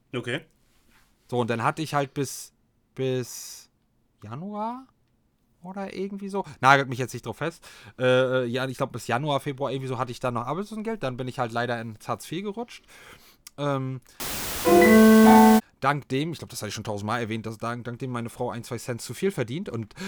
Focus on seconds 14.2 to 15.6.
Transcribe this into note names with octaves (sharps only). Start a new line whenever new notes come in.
G3 F4 B4
A3 B6
B3 F#5 A5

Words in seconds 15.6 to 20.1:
dank dem, ich glaube, das hatte ich schon tausendmal erwähnt, dass dank, dank dem meine Frau ein, zwei Cent zu viel verdient und